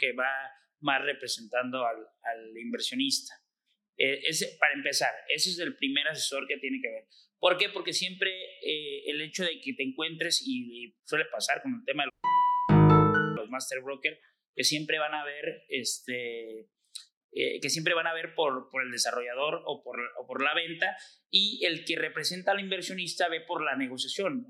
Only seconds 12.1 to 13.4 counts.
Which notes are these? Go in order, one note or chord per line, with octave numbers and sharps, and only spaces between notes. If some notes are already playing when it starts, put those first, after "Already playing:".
B5
G#1
A4
F#6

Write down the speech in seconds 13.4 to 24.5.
los master brokers, que siempre van a ver, este, eh, que siempre van a ver por, por el desarrollador o por, o por, la venta y el que representa al inversionista ve por la negociación.